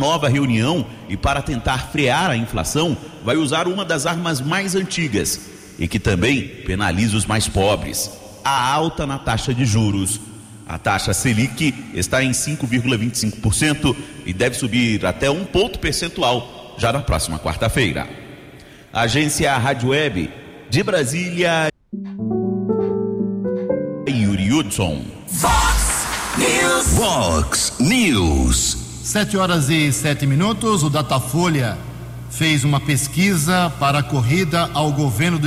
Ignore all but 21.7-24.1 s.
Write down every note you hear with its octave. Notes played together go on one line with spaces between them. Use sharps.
G3
A2
F#4
G3
G3 A4
G4
A4
A2
G3
F#3 B4
D3 C5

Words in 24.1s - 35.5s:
Yuri Hudson. Fox News. Fox News. Sete horas e sete minutos. O Datafolha fez uma pesquisa para a corrida ao governo do